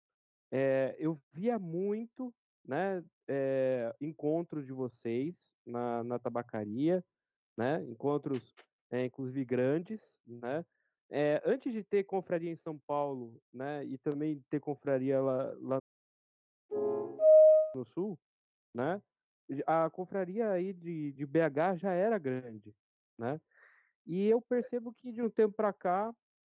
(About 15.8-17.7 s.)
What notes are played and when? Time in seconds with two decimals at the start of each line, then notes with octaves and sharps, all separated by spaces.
16.71 A2 C3 C#4 F4 G#4
17.20 D#5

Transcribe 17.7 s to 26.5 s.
no Sul, né, a confraria aí de, de BH já era grande, né, e eu percebo que de um tempo para cá,